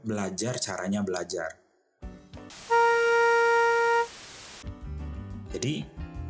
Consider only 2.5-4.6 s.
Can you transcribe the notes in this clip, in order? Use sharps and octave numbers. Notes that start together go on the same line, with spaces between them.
A#4 A#5